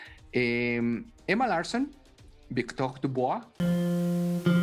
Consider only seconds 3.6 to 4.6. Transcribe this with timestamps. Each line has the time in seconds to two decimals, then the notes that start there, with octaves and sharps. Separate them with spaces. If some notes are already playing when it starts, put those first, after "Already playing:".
Already playing: F3
4.46 F3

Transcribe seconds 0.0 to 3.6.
Emma Larson, Victor Dubois,